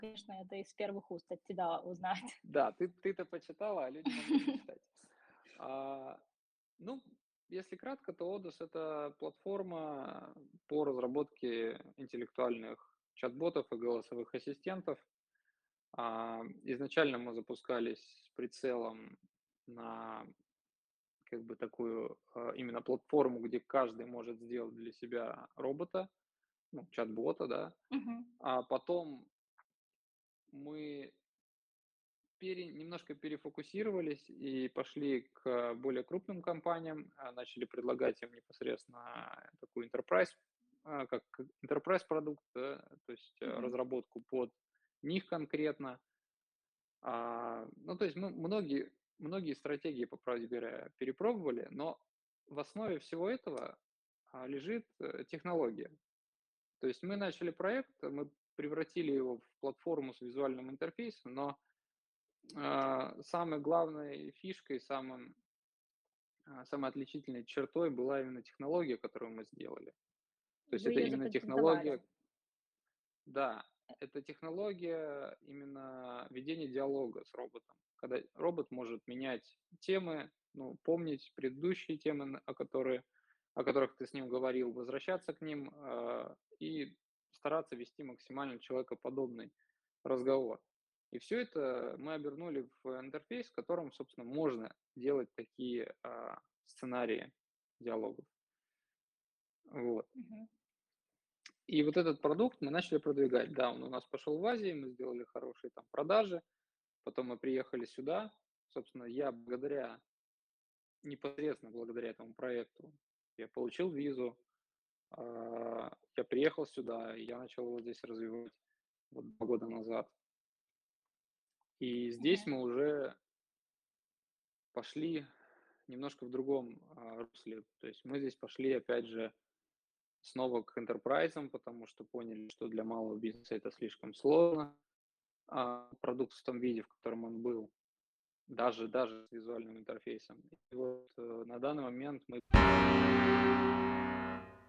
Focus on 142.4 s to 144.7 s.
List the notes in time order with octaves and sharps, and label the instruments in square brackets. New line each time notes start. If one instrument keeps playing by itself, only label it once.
[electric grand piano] A1 F#2 [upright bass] B3 [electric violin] G4